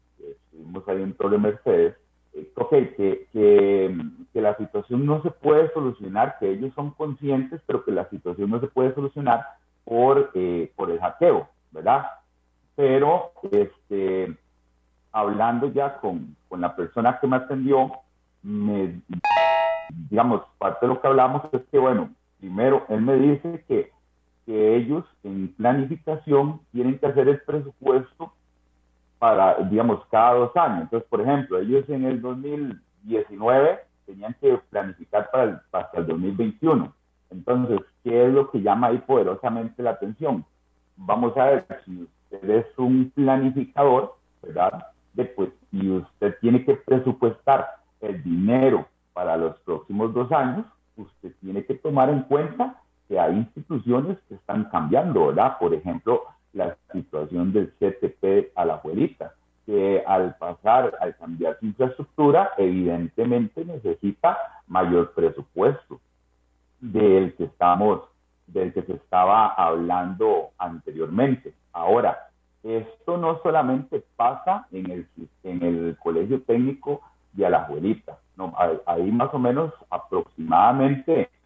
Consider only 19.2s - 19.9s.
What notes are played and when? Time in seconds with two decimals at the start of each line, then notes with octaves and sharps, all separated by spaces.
19.25 G#5
19.31 A#5
19.37 E5